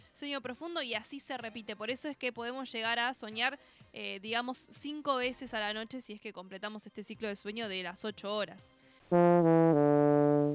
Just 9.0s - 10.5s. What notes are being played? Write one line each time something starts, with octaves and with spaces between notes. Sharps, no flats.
F3
E3
D3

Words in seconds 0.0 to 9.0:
sueño profundo y así se repite. Por eso es que podemos llegar a soñar, eh, digamos, cinco veces a la noche si es que completamos este ciclo de sueño de las ocho horas.